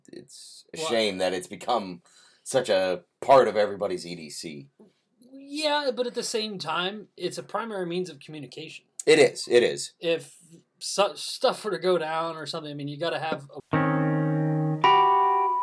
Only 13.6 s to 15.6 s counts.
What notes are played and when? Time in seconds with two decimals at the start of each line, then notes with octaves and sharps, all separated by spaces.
13.73 D#3 C4 C#4
14.84 F#4 G4 B5